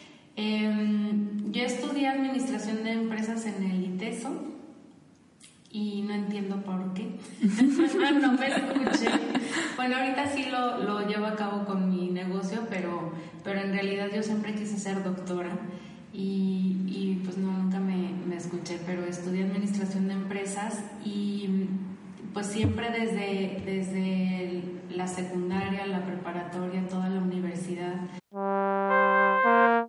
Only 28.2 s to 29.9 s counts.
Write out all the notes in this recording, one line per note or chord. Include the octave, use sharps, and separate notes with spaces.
G3
C5
A#3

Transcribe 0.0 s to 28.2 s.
Em, yo estudié administración de empresas en el ITESO y no entiendo por qué. no me escuché. Bueno, ahorita sí lo, lo, llevo a cabo con mi negocio, pero, pero en realidad yo siempre quise ser doctora y, y pues no, nunca me, me, escuché, pero estudié administración de empresas y pues siempre desde, desde la secundaria, la preparatoria, toda la universidad